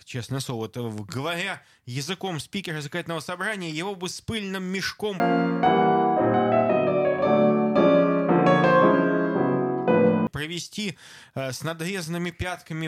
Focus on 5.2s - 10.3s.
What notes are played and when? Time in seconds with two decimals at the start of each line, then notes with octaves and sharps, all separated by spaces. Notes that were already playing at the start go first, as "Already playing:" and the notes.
Already playing: F3 A#3 C#4 F5
5.63 E3 G3 A#3 F#5
6.16 A#2 G3 C4 D#4
6.34 F#5
6.52 E5
6.69 D3 F#3 B3 D#5
6.87 D5
7.05 C#5
7.18 C#5
7.22 D3 F#3 A3 D5
7.75 F3 G#3 C#4 D5
8.29 D3 F3 A#3
8.46 C#5
8.64 C5
8.81 F3 G#3 C#4 E4
9.35 C#3 F#3 B3 E4
9.88 A2 F3 A#3 D4 B4